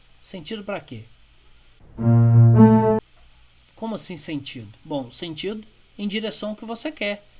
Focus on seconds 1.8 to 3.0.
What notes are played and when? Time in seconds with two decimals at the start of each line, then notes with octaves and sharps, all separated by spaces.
1.99 A#2
2.57 A3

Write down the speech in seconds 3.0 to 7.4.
Como assim sentido? Bom, sentido em direção ao que você quer.